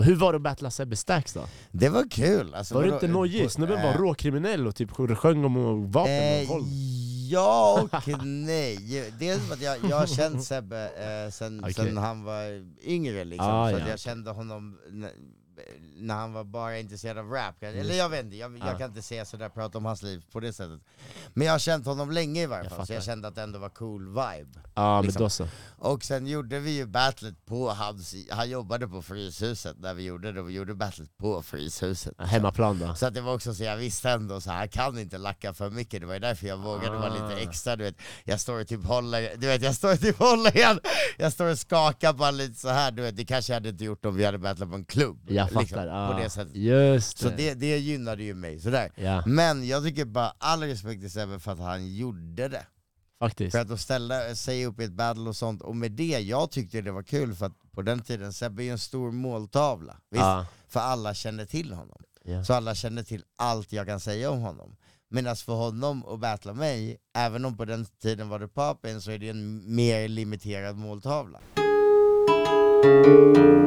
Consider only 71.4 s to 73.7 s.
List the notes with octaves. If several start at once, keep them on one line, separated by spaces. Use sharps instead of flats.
G#4
E4
G#4
C#3
D3
F2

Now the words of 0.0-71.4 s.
Hur var det att battla Sebbe Stacks då? Det var kul! Alltså, Var du inte nojig? Snubben var Eh, råkriminell och typ sjöng om vapen Eh, och våld. Ja och nej. Dels för att jag, jag har känt Sebbe eh, sen, Okej. sen han var yngre liksom. Ah, så ja. jag kände honom när han var bara intresserad av rap. Eller jag vet inte, jag, jag Ah. kan inte säga sådär, prata om hans liv på det sättet. Men jag har känt honom länge i varje Jag fall, så jag kände att det ändå var cool vibe. Ja men liksom. då så. Och sen gjorde vi ju battlet på hans, han jobbade på Fryshuset när vi gjorde det, vi gjorde battlet på Fryshuset. Hemmaplan då. Så att det var också så jag visste ändå så här kan inte lacka för mycket, det var ju därför jag vågade vara Ah. lite extra, du vet Jag står och typ håller, du vet jag står och typ håller igen, jag står och skakar bara lite så här du vet det kanske jag hade inte gjort om vi hade battlat på en klubb Jag fattar, liksom, ja. på det sättet. Just Så det. det, det gynnade ju mig, sådär Ja, Men jag tycker bara all respekt till Sebbe för att han gjorde det faktiskt. för att då ställa sig upp i ett battle och sånt, och med det, jag tyckte det var kul för att på den tiden, Sebbe är ju en stor måltavla, visst? Ja. För alla kände till honom. Ja. Så alla kände till allt jag kan säga om honom. Medan för honom att battla mig, även om på den tiden var det poppin, så är det en mer limiterad måltavla.